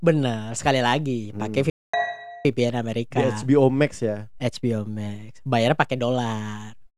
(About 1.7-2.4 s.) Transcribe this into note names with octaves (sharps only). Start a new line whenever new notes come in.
F5